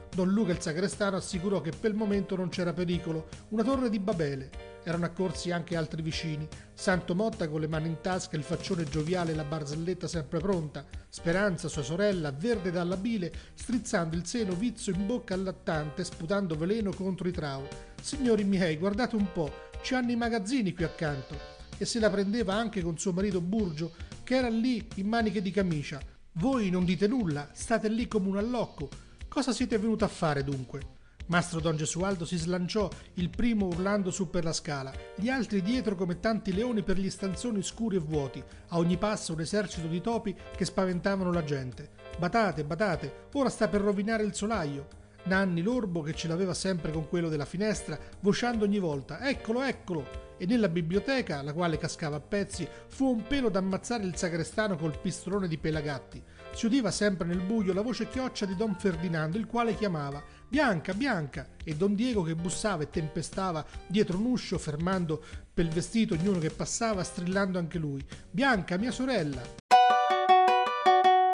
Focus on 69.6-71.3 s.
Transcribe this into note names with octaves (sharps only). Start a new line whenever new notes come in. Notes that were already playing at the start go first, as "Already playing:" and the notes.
B4 F#5
D5
F#4
F#4
B4
D5
F#4
F#4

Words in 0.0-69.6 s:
Don Luca il sagrestano assicurò che per il momento non c'era pericolo. Una torre di Babele erano accorsi anche altri vicini. Santo Motta con le mani in tasca, il faccione gioviale e la barzelletta sempre pronta. Speranza, sua sorella, verde dalla bile, strizzando il seno vizzo in bocca al lattante, sputando veleno contro i trao. Signori miei, guardate un po', ci hanno i magazzini qui accanto. E se la prendeva anche con suo marito Burgio, che era lì in maniche di camicia. Voi non dite nulla, state lì come un allocco. Cosa siete venuto a fare dunque? Mastro Don Gesualdo si slanciò, il primo urlando su per la scala, gli altri dietro come tanti leoni per gli stanzoni scuri e vuoti, a ogni passo un esercito di topi che spaventavano la gente. Batate, batate, ora sta per rovinare il solaio. Nanni l'orbo, che ce l'aveva sempre con quello della finestra, vociando ogni volta: Eccolo, eccolo! E nella biblioteca, la quale cascava a pezzi, fu un pelo d'ammazzare il sagrestano col pistolone di Pelagatti. Si udiva sempre nel buio la voce chioccia di Don Ferdinando, il quale chiamava: Bianca, Bianca! E Don Diego che bussava e tempestava dietro un uscio, fermando per il vestito ognuno che passava, strillando anche lui: Bianca, mia sorella!